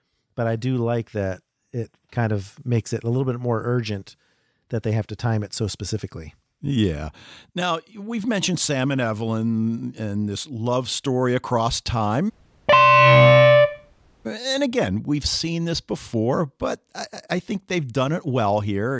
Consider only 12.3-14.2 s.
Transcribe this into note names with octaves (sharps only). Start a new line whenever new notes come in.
D5 C6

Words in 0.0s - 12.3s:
But I do like that it kind of makes it a little bit more urgent that they have to time it so specifically. Yeah. Now, we've mentioned Sam and Evelyn and this love story across time.